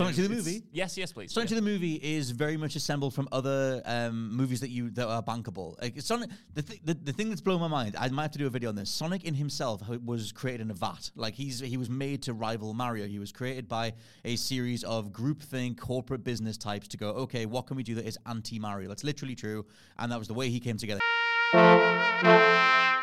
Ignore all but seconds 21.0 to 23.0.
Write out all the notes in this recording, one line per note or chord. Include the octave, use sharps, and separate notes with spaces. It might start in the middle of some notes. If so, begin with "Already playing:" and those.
Already playing: A#4
F3 A3
F3 A3 C4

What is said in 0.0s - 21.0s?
Sonic 2 the movie? Yes, yes, please. Sonic Yeah. 2 the movie is very much assembled from other um, movies that you that are bankable. Like Sonic, the, th- the the thing that's blown my mind, I might have to do a video on this. Sonic in himself was created in a vat. Like he's he was made to rival Mario. He was created by a series of groupthink corporate business types to go, okay, what can we do that is anti Mario? That's literally true, and that was the way he came together.